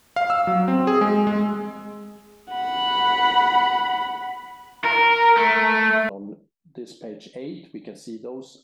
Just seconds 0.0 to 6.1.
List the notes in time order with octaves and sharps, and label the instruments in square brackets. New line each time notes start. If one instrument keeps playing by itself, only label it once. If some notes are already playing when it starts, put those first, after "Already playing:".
[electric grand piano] F5
E6
F#3
C4
G#4
G#3
G#3
[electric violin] F#5 B5
[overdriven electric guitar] A#4
A3